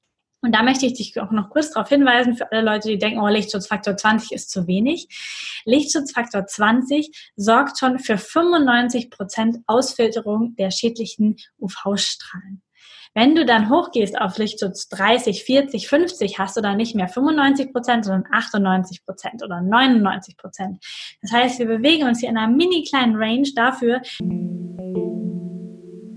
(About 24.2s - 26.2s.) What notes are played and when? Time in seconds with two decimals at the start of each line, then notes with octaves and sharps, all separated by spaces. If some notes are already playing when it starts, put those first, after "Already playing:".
Already playing: F3 F#3 A3
24.31 F3
24.79 F#3
24.95 F3 A3